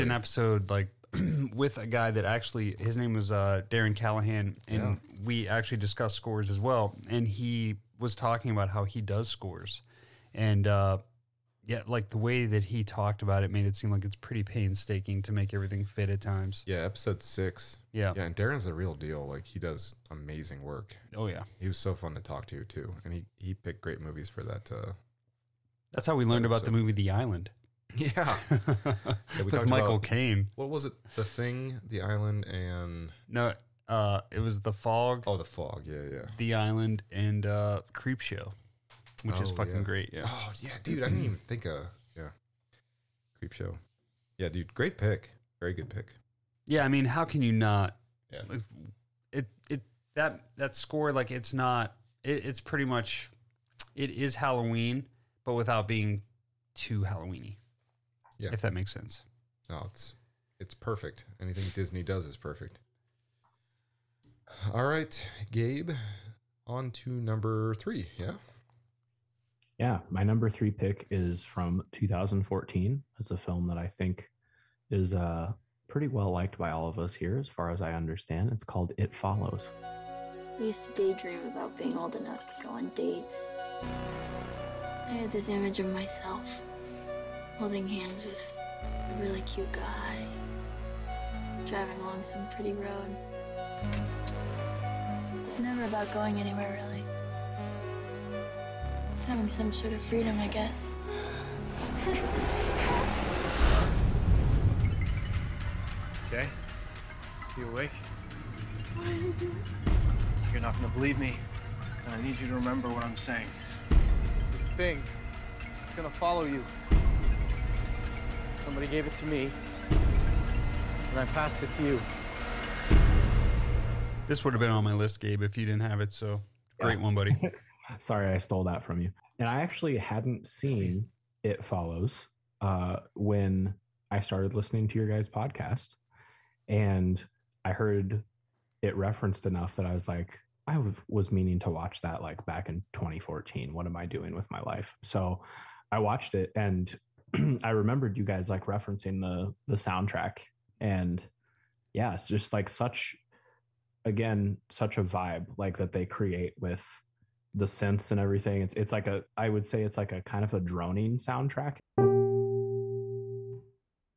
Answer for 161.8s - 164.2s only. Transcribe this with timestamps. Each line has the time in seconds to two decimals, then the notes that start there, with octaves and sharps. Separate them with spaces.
161.98 A#2 G4